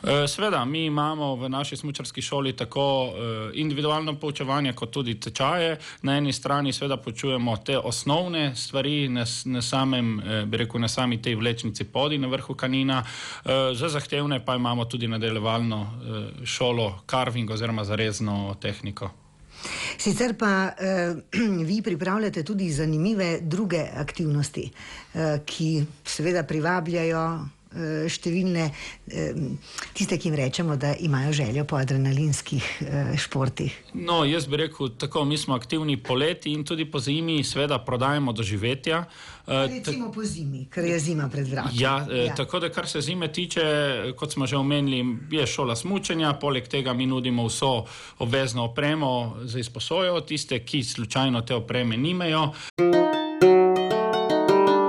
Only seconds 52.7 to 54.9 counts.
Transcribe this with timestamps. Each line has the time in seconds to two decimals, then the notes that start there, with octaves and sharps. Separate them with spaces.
52.78 F3
52.93 D#4
53.13 A5
53.41 F#3
53.76 D#5
53.90 A3
54.13 F#5
54.30 D#4
54.48 G3
54.67 D4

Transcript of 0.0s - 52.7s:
Eh, Sveda, mi imamo v naši smučarski šoli tako eh, individualno poučevanje, kot tudi tečaje. Na eni strani, seveda, poučujemo te osnovne stvari, na, na samem, eh, bi rekel, na sami tej vlečnici podi na vrhu kanina, Eh, za zahtevne pa imamo tudi nadaljevalno eh, šolo carving oziroma zarezno tehniko. Sicer pa eh, vi pripravljate tudi zanimive druge aktivnosti, eh, ki seveda privabljajo številne eh, tiste, ki jim rečemo, da imajo željo po adrenalinskih eh, športih. No, jaz bi rekel tako, mi smo aktivni poleti in tudi po zimi, seveda, prodajemo doživetja. Eh, Recimo po zimi, ker je zima pred vrati. Ja, ja. Tako da, kar se zime tiče, kot smo že omenili, je šola smučanja, poleg tega mi nudimo vso obvezno opremo za izposojo, tiste, ki slučajno te opreme nimajo,